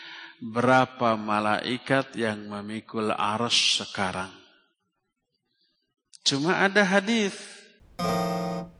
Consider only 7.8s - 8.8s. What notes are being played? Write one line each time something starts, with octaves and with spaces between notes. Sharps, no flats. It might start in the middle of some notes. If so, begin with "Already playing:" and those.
A2 D#3 F3